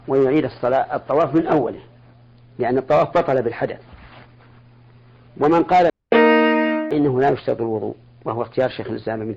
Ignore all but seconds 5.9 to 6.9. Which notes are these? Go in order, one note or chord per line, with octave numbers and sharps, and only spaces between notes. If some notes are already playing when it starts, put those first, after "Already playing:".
A#3 D#4